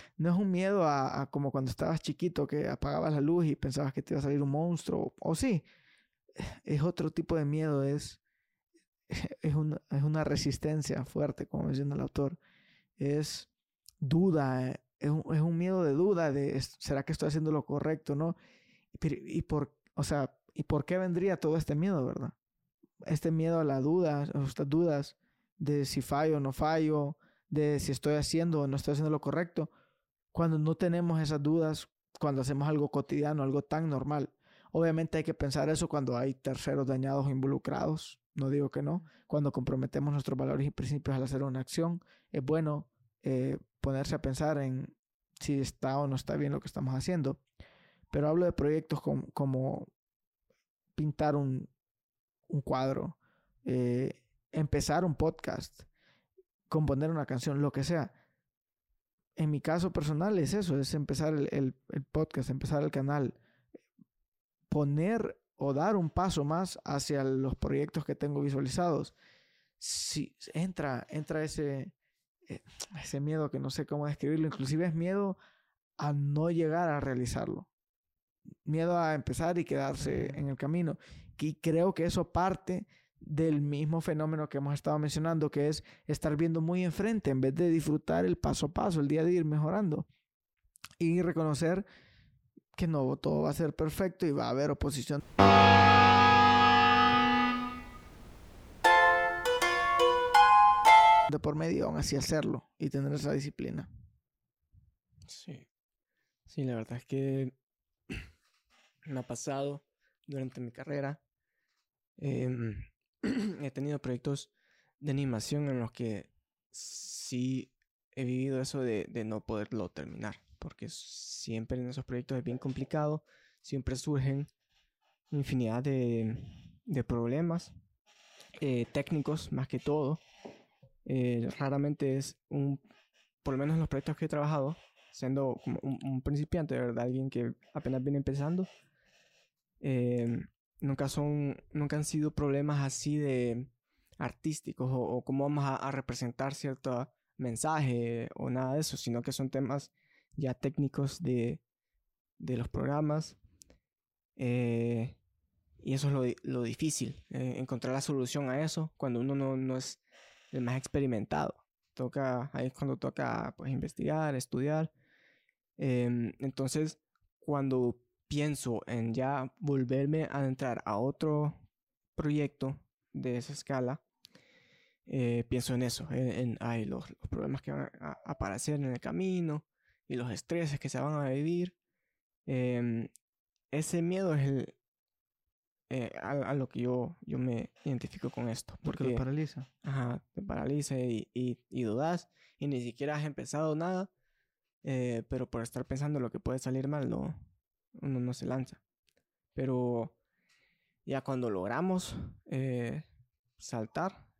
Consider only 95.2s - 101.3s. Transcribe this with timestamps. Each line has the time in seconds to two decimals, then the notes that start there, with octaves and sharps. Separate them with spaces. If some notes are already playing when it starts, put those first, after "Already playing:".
95.39 G2 B3 F#4 A#4 C#5 G#5 D#6
98.84 F4 A4 C5 A5
99.45 B4
99.62 F4 C#5
99.99 B4
100.34 G#5 C6 F#6
100.85 A4 E5 F5